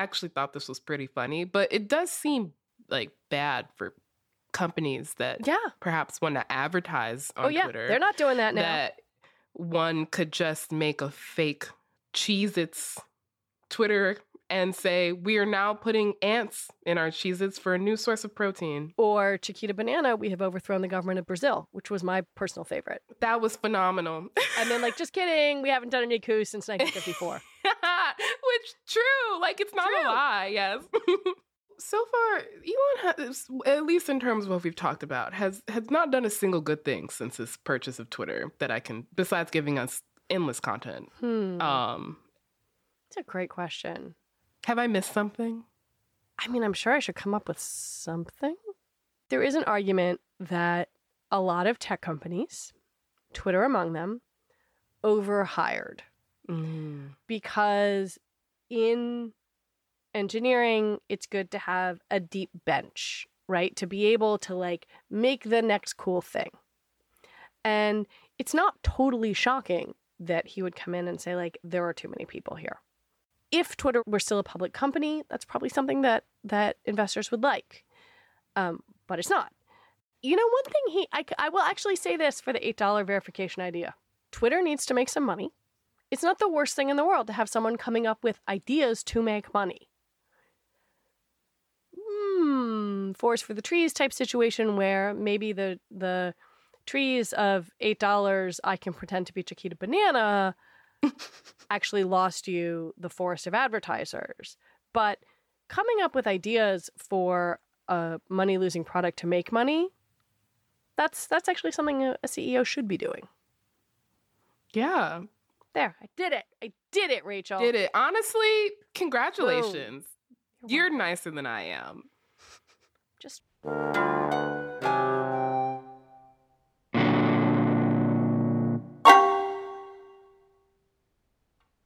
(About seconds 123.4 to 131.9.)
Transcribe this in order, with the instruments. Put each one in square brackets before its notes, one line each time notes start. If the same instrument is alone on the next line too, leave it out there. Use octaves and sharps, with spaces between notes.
[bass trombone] D2 [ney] A#4
[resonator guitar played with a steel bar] G3 [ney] F4
[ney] B4 [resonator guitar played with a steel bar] F#5
[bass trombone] C3 [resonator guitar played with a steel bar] D#3 F#3 G#5 [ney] G4
[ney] G5
[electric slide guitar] A#2 D3 F#3
[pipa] G4 F5 A#5 C#6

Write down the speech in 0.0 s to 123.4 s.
actually thought this was pretty funny. But it does seem like bad for companies that Yeah. perhaps want to advertise on oh yeah, Twitter. they're not doing that now. that one could just make a fake Cheez Its Twitter and say, we are now putting ants in our cheeses for a new source of protein. or Chiquita Banana, we have overthrown the government of Brazil, which was my personal favorite. That was phenomenal. And then, like, just kidding, we haven't done any coup since 1954. Which true, like it's not a lie. Yes. so far, Elon has, at least in terms of what we've talked about, has has not done a single good thing since his purchase of Twitter that I can, besides giving us endless content. Hmm. Um, It's a great question. Have I missed something? I mean, I'm sure I should come up with something. There is an argument that a lot of tech companies, Twitter among them, overhired mm. because in engineering, it's good to have a deep bench, right? To be able to like make the next cool thing. And it's not totally shocking that he would come in and say like there are too many people here. If Twitter were still a public company, that's probably something that that investors would like, um, but it's not. You know, one thing he I, I will actually say this for the eight dollar verification idea. Twitter needs to make some money. It's not the worst thing in the world to have someone coming up with ideas to make money. Hmm, forest for the trees type situation where maybe the the trees of eight dollars I can pretend to be Chiquita Banana actually lost you the forest of advertisers. But coming up with ideas for a money losing product to make money, that's that's actually something a, a CEO should be doing. Yeah. There, I did it. I did it, Rachel. Did it. Honestly, congratulations. You're nicer than I am. Just